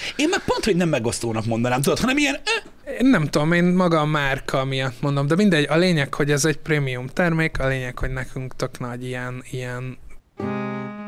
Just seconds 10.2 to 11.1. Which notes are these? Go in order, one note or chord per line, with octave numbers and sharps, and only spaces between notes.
C3 G#3 G4